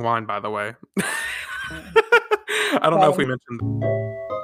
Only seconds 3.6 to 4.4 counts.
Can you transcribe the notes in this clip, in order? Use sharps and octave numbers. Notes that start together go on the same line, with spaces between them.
C#2 A2
G4 C#5 E5
C5 D#5 D#6